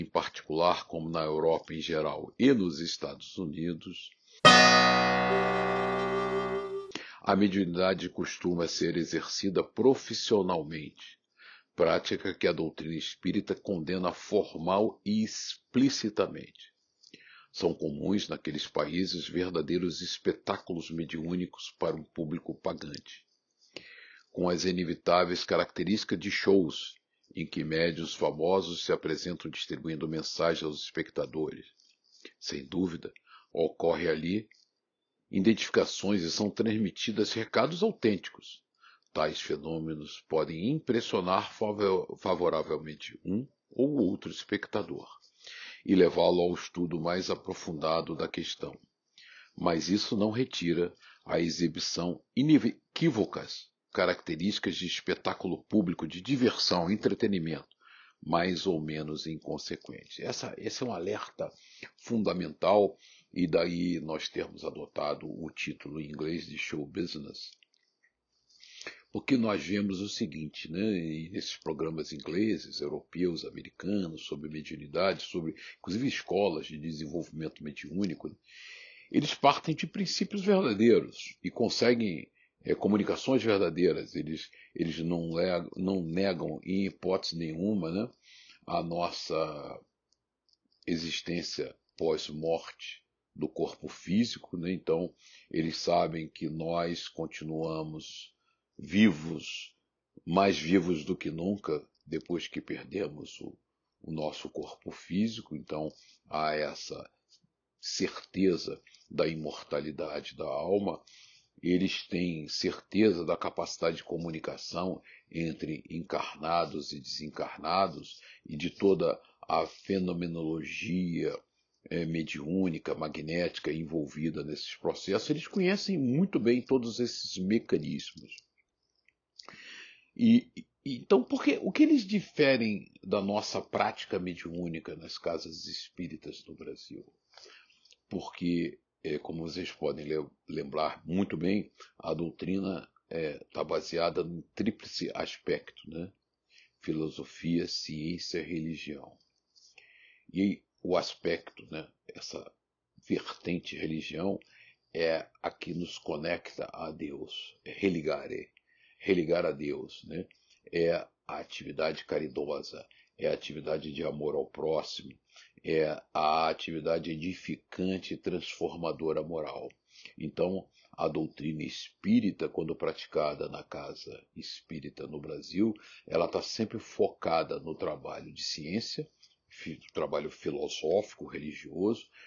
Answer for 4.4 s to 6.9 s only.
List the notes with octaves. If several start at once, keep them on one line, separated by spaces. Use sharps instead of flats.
B1 B3 D#5
G4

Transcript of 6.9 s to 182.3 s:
a mediunidade costuma ser exercida profissionalmente, prática que a doutrina espírita condena formal e explicitamente. São comuns naqueles países verdadeiros espetáculos mediúnicos para um público pagante com as inevitáveis características de shows, em que médios famosos se apresentam distribuindo mensagens aos espectadores. Sem dúvida, ocorre ali identificações e são transmitidas recados autênticos. Tais fenômenos podem impressionar favoravelmente um ou outro espectador e levá-lo ao estudo mais aprofundado da questão. Mas isso não retira a exibição inequívocas características de espetáculo público, de diversão, entretenimento, mais ou menos inconsequentes. Essa, esse é um alerta fundamental, e daí nós termos adotado o título em inglês de show business. Porque nós vemos o seguinte, né, nesses programas ingleses, europeus, americanos, sobre mediunidade, sobre inclusive escolas de desenvolvimento mediúnico, eles partem de princípios verdadeiros e conseguem é, comunicações verdadeiras. Eles, eles não, não negam em hipótese nenhuma né, a nossa existência pós-morte do corpo físico. Né? Então, eles sabem que nós continuamos vivos, mais vivos do que nunca, depois que perdemos o, o nosso corpo físico. Então, há essa certeza da imortalidade da alma eles têm certeza da capacidade de comunicação entre encarnados e desencarnados e de toda a fenomenologia é, mediúnica, magnética envolvida nesses processos. Eles conhecem muito bem todos esses mecanismos. E, então, porque, o que eles diferem da nossa prática mediúnica nas casas espíritas do Brasil? Porque é, como vocês podem lembrar muito bem, a doutrina está é, tá baseada no tríplice aspecto, né? filosofia, ciência religião. E o aspecto, né, essa vertente religião, é a que nos conecta a Deus, é religare, religar a Deus, né? é a atividade caridosa, é a atividade de amor ao próximo, é a atividade edificante e transformadora moral. Então, a doutrina espírita, quando praticada na casa espírita no Brasil, ela está sempre focada no trabalho de ciência, trabalho filosófico, religioso,